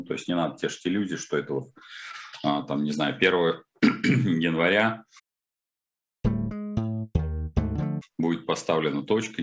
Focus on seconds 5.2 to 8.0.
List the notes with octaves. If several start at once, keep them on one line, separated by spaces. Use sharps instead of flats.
D1 A2 G3 A3
G#3
A2
D#2 D#3
D2 G#2 D3 A3
D3 F3 G3 A3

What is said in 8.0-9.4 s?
будет поставлена точка.